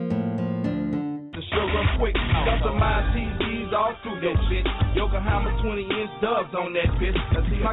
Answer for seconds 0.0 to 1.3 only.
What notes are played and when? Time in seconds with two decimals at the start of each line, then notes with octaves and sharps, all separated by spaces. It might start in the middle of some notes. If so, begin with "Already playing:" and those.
Already playing: F3 A#3
0.10 A2
0.38 F3
0.64 D2 D4
0.93 D3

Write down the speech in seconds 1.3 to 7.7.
the show real quick. Got some my TVs all through that bitch. Yokohama 20 inch dubs on that bitch. I see my